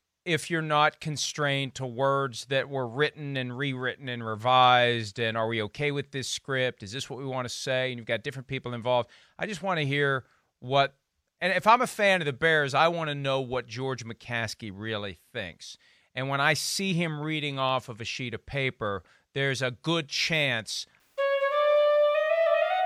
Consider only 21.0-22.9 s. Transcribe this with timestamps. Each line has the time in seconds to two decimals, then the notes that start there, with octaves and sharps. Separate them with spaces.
21.17 C#5
21.40 C#5
21.50 D5
22.14 D#5
22.30 E5
22.46 D5
22.54 D#5
22.61 F5
22.70 F#5